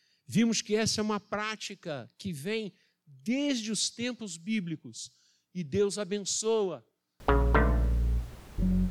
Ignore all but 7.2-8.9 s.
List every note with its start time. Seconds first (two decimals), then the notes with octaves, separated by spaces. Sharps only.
7.28 A#1 C#3
7.54 C#2 D3 A3
8.58 F#1 F#3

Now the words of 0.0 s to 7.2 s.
Vimos que essa é uma prática que vem desde os tempos bíblicos e Deus abençoa